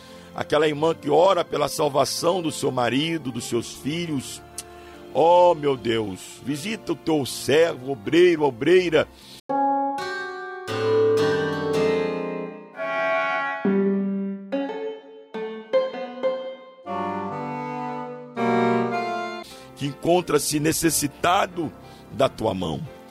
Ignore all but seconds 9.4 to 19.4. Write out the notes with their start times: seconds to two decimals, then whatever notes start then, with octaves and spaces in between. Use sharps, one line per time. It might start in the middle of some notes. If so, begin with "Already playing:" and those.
9.49 C#4
9.98 F#4 G4
10.68 A2 B3 C4 D4
11.17 F#2 D#3 G3 D4 F#4
11.52 A4
11.73 F3 G#3 A#3 C4
12.77 C#4 E5 F#5 G5
13.65 G3
14.52 C#4
14.69 A4
15.34 A3
15.73 C5
15.93 B3
16.23 C5
16.86 G2 F#3 D4 F4 C#5
17.31 D3 B3
18.37 B2 F#3 G3 A#3
18.91 A3 F4 F5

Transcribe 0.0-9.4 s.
Aquela irmã que ora pela salvação do seu marido, dos seus filhos. Oh, meu Deus, visita o teu servo, obreiro, obreira,